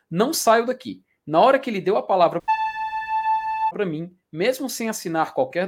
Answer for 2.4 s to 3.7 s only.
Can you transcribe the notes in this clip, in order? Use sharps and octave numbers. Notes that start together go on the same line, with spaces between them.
A5